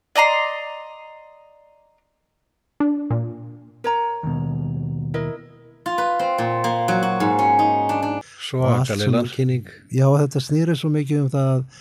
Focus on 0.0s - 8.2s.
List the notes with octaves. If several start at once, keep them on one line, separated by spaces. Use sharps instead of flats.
D5 D#5 A#5 C6
D4
A#2
A#4 C#5 A#5
D#2 B2
E4 A#4 D#5
F4
B4
C4
A#2
A#3
F#3
F#4
G#2
C#4
D#4
D4
D4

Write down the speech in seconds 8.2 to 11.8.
Svakaleg landkynning. Já, þetta snýrið svo mikið um það